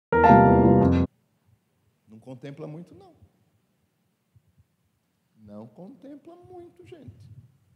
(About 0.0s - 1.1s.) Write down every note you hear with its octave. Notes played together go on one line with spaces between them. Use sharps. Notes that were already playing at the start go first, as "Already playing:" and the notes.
E2 A#4
F5 A5
C3 G3 A#3 F4
E2
C3 G3 A#3 F4
F2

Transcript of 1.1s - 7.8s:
não contempla muito, não. Não contempla muito, gente.